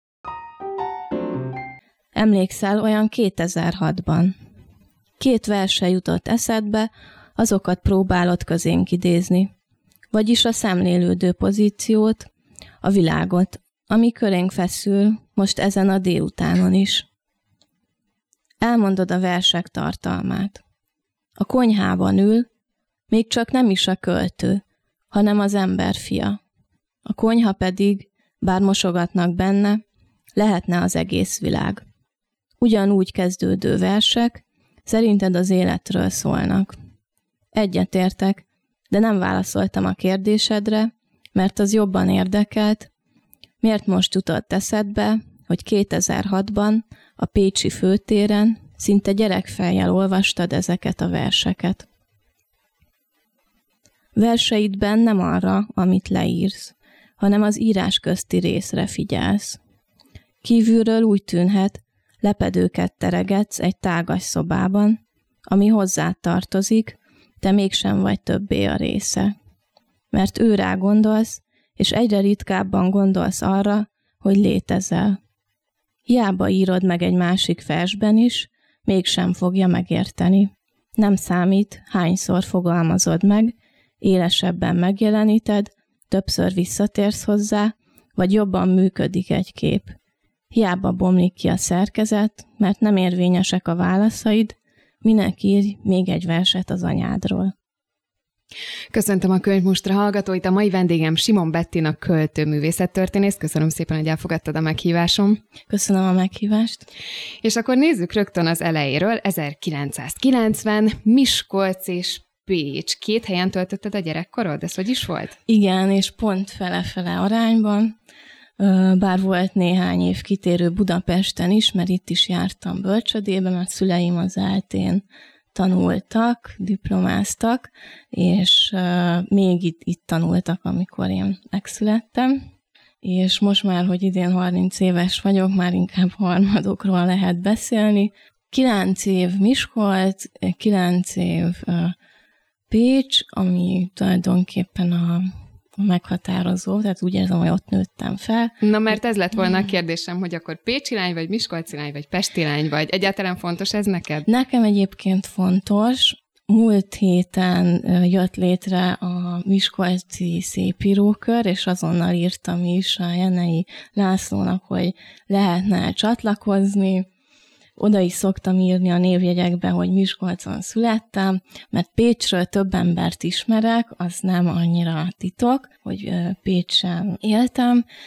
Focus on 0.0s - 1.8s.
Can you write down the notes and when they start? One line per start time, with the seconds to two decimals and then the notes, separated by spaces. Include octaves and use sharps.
0.25 A#5 D#6
0.60 G4 G5
0.78 F#5 A5 A#5
1.11 F3 F#3 A3 C4 D4
1.34 C3
1.53 G5 C7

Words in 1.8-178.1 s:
emlékszel olyan 2006-ban. Két verse jutott eszedbe, azokat próbálod közénk idézni. Vagyis a szemlélődő pozíciót, a világot, ami körénk feszül, most ezen a délutánon is. Elmondod a versek tartalmát. A konyhában ül, még csak nem is a költő, hanem az ember fia. A konyha pedig, bár mosogatnak benne, lehetne az egész világ. Ugyanúgy kezdődő versek, Szerinted az életről szólnak. Egyetértek, de nem válaszoltam a kérdésedre, mert az jobban érdekelt, miért most jutott eszedbe, hogy 2006-ban a Pécsi főtéren szinte gyerekfejjel olvastad ezeket a verseket. Verseidben nem arra, amit leírsz, hanem az írás közti részre figyelsz. Kívülről úgy tűnhet, lepedőket teregetsz egy tágas szobában, ami hozzá tartozik, te mégsem vagy többé a része. Mert ő rá gondolsz, és egyre ritkábban gondolsz arra, hogy létezel. Hiába írod meg egy másik versben is, mégsem fogja megérteni. Nem számít, hányszor fogalmazod meg, élesebben megjeleníted, többször visszatérsz hozzá, vagy jobban működik egy kép. Hiába bomlik ki a szerkezet, mert nem érvényesek a válaszaid, minek írj még egy verset az anyádról. Köszöntöm a könyvmustra hallgatóit, a mai vendégem Simon Bettina költő művészettörténész. Köszönöm szépen, hogy elfogadtad a meghívásom. Köszönöm a meghívást. És akkor nézzük rögtön az elejéről. 1990, Miskolc és Pécs. Két helyen töltötted a gyerekkorod? Ez hogy is volt? Igen, és pont fele-fele arányban bár volt néhány év kitérő Budapesten is, mert itt is jártam bölcsödébe, mert szüleim az eltén tanultak, diplomáztak, és még itt, itt tanultak, amikor én megszülettem. És most már, hogy idén 30 éves vagyok, már inkább harmadokról lehet beszélni. Kilenc év Miskolc, kilenc év Pécs, ami tulajdonképpen a meghatározó, tehát úgy érzem, hogy ott nőttem fel. Na, mert ez lett volna a kérdésem, hogy akkor Pécsi lány, vagy Miskolci lány, vagy Pesti lány, vagy egyáltalán fontos ez neked? Nekem egyébként fontos. Múlt héten jött létre a Miskolci szépírókör, és azonnal írtam is a Jenei Lászlónak, hogy lehetne csatlakozni oda is szoktam írni a névjegyekbe, hogy Miskolcon születtem, mert Pécsről több embert ismerek, az nem annyira titok, hogy Pécsen éltem,